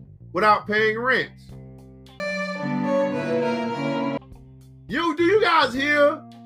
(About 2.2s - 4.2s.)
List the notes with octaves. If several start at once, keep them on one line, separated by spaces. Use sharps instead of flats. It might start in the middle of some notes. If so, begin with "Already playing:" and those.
Already playing: F#3 D5
D3 G3 B3 D4
C#5
A#2 A#3 E4 B4
A#4
D3 A#3 C#4 E4 A#4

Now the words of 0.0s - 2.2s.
without paying rents.